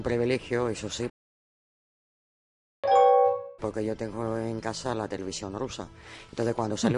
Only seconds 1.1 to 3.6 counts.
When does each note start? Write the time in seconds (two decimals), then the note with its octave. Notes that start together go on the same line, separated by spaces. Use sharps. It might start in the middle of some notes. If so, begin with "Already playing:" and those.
2.84 C#5
2.88 G5
2.92 B4
2.95 C#6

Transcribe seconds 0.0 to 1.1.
privilegio, eso sí,